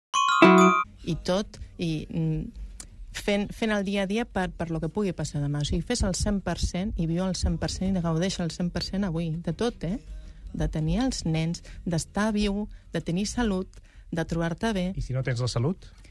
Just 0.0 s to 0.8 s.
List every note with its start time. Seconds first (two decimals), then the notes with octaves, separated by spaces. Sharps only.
0.14 C6 C#6 D#7
0.29 D#6 F6
0.42 F#3 E4
0.58 D#6 D7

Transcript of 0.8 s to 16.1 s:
I tot, i mm, fent, fent el dia a dia per, per lo que pugui passar demà. O sigui, fes el 100% i viu el 100% i gaudeix el 100% avui. De tot, eh? De tenir els nens, d'estar viu, de tenir salut, de trobar-te bé. I si no tens la salut?